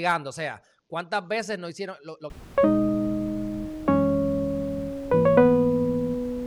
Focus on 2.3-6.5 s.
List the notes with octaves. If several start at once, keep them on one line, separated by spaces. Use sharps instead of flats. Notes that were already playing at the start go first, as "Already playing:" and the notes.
C#5
B2 G#3 D#4 D#5
F#2 E3 G#3 C#4 C#5
G#2 E3 A#3 B4
C#5
B3 B4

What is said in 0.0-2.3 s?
O sea, ¿cuántas veces no hicieron lo,